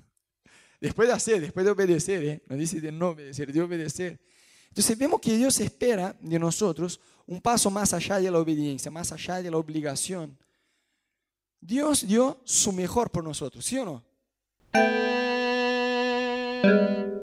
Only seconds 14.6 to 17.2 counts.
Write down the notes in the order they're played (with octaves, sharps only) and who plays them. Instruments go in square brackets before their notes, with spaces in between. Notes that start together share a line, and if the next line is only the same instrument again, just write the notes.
[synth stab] A3 G5 [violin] B3
[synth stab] G3 G#3